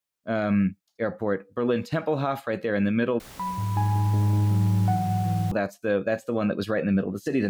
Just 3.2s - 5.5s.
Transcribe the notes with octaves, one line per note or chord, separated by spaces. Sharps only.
F#3 B5
G#2
G#2 G#5
G#2
G#2
G#2
F#3
F#3
E3 F#5
G#2
E3